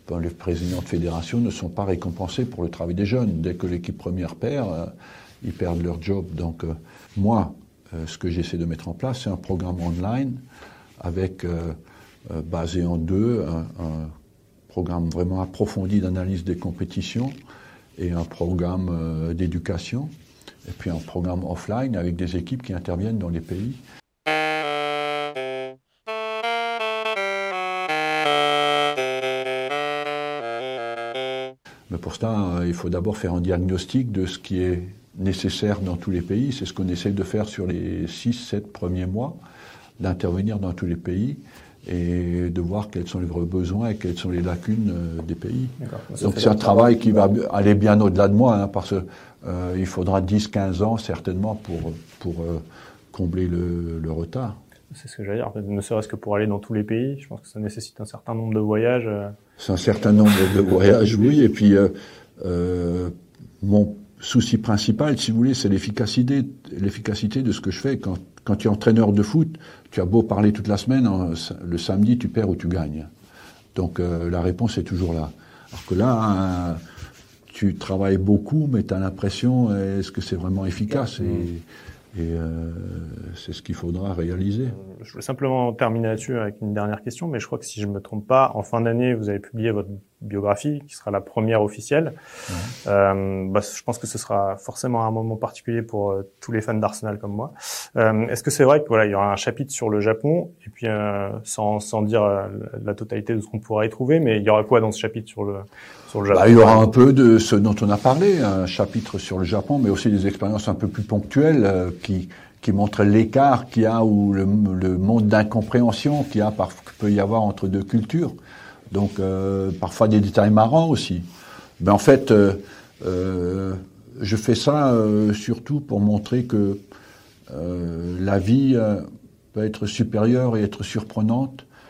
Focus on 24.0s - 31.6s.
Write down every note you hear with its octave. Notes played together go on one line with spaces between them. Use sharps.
D#3
D3
C3
A3
A#3
A3
A3
G3
F#3
D#3
D3
C3
C3
C3
D3
D3
A#2
C3
A#2
A#2
C3